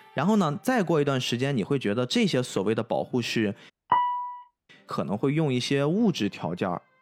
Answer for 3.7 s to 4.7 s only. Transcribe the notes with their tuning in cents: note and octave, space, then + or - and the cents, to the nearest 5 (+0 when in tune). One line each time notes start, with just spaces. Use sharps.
B5 -10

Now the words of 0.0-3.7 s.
然后呢，再过一段时间，你会觉得这些所谓的保护是